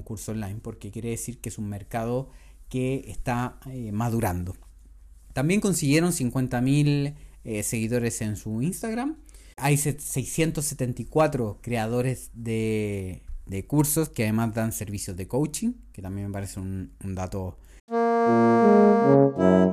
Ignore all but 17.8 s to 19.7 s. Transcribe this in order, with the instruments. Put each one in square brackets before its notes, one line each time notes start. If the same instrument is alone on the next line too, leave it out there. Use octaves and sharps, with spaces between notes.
[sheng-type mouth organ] A#3
[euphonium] A#2
G#3
C#3
[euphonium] F#2 [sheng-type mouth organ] E4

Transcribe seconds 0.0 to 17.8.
un curso online, porque quiere decir que es un mercado que está eh, madurando. También consiguieron 50.000 eh, seguidores en su Instagram. Hay 674 creadores de, cursos que además dan servicios de coaching, que también me parece un dato